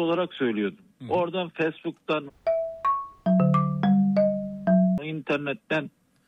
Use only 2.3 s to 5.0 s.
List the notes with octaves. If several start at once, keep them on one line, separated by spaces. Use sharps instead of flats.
E5
C#6
F#3
D3
D6
G3
D#5
F#3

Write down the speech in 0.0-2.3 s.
olarak söylüyordum. Oradan Facebook'tan,